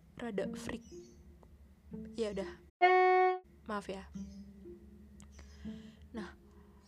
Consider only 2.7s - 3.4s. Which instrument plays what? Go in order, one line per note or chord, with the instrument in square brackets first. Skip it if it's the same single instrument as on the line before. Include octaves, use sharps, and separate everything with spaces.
[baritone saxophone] F#4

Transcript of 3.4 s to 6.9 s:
maaf ya. Nah